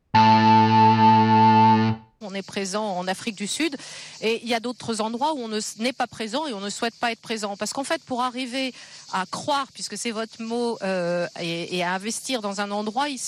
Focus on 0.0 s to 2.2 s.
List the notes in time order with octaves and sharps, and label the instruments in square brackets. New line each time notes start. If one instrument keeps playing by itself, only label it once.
[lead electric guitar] A2 [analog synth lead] A5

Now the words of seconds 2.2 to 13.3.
on est présent en Afrique du Sud, et il y a d'autres endroits où on ne n'est pas présent et on ne souhaite pas être présent, parce qu'en fait, pour arriver à croire, puisque c'est votre mot, euh, et, et à investir dans un endroit, il